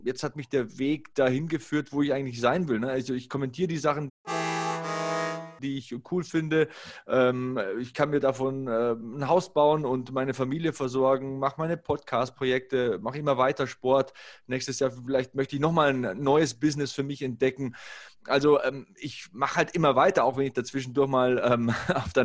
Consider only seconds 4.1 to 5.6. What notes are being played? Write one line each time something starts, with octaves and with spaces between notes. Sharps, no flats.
E3 A3 G4 G#4
D#3 G#3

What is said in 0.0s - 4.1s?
jetzt hat mich der Weg dahin geführt, wo ich eigentlich sein will. Ne? Also ich kommentiere die Sachen,